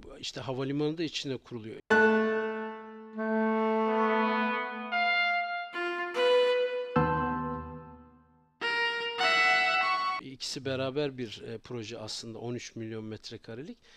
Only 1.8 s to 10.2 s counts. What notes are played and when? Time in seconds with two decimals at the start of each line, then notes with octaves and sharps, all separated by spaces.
1.90 A3 A5 F#6
3.16 A3
3.87 B3
4.93 F5
5.73 F4
6.14 B4
6.96 D#2 B3 A5 C6 E6 G6
8.61 A#4
9.19 E5 F#5
9.83 C#6